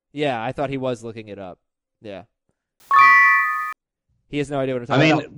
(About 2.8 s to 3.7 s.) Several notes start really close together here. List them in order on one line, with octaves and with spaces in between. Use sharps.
C#6 A6 D#6 D7 B6